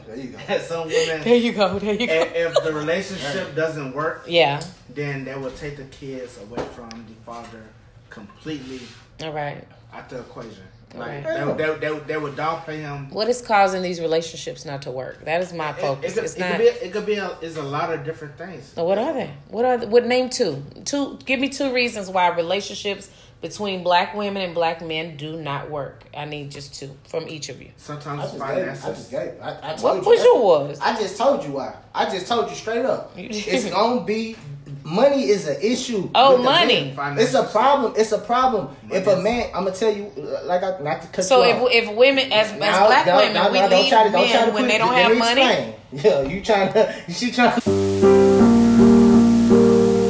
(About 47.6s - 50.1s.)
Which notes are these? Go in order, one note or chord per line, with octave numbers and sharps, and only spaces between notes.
G2
G3 C4 G4
A#1
A#2 G3
A#1
A#2 G3 A#3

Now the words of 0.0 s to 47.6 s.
There you go. Some women. There you go. There you go. if, if the relationship doesn't work, Yeah. then they will take the kids away from the father completely All right. out the equation. Like Right. they, would- they, they, they would downplay him. What is causing these relationships not to work? That is my It, focus. it, could, it's it not. could be. It could be. A, it's a lot of different things. So what are they? What are they? What name two? Two. Give me two reasons why relationships between black women and black men do not work. I need just two from each of you. Sometimes I it's just gave, I just gave. I, I told What you. was That's- your? I just told you why. I just told you straight up. it's gonna be money is an issue. Oh, money. It's a problem. It's a problem. if a man, I'm gonna tell you, like I not to cut So you if off. if women as, as black now, women now, we now, don't leave try to- don't try men to when put- they don't have money. explain. Yeah, you trying to, she trying to.